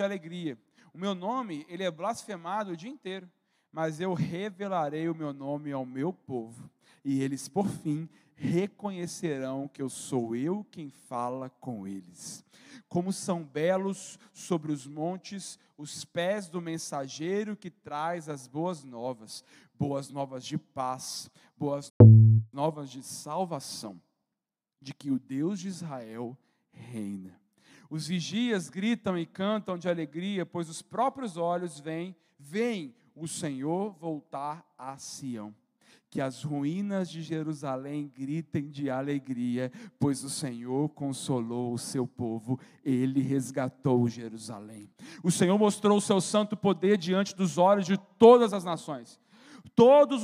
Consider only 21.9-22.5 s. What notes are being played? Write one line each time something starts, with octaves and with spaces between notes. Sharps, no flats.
A2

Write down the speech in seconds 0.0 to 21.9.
alegria. O meu nome, ele é blasfemado o dia inteiro. mas eu revelarei o meu nome ao meu povo, e eles, por fim, reconhecerão que eu sou eu quem fala com eles. Como são belos sobre os montes os pés do mensageiro que traz as boas novas, boas novas de paz, boas